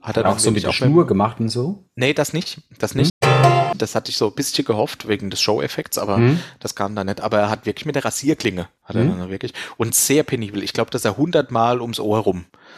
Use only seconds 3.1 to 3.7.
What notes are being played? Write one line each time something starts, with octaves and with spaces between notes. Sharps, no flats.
C3 D#3 G3 A4
F4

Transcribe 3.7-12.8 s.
Hm? Das hatte ich so ein bisschen gehofft wegen des Show-Effekts, aber Hm? das kam da nicht. Aber er hat wirklich mit der Rasierklinge, hat er Hm? dann wirklich. Und sehr penibel. Ich glaube, dass er hundertmal ums Ohr rum